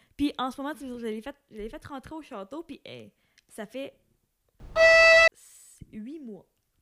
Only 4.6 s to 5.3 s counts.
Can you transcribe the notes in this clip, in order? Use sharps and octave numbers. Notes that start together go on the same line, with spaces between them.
E5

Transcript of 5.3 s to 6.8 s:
huit mois